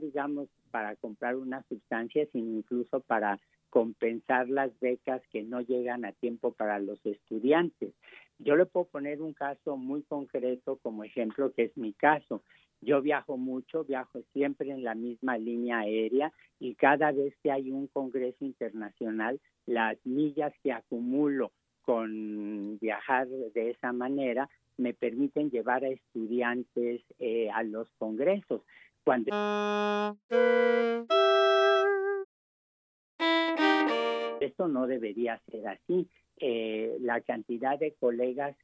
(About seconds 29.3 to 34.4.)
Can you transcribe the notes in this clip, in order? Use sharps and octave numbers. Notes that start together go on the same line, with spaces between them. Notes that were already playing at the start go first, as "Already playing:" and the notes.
G#3
A#3 B4
G4 E5
E4
D#4 G4
A#3 D5